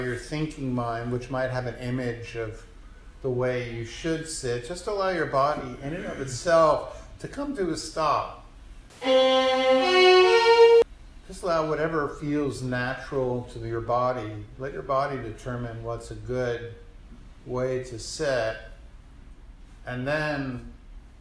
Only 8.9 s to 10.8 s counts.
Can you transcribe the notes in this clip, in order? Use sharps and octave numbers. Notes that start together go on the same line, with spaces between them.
C4
F#4
A#4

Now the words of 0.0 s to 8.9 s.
your thinking mind, which might have an image of the way you should sit, just allow your body in and of itself to come to a stop.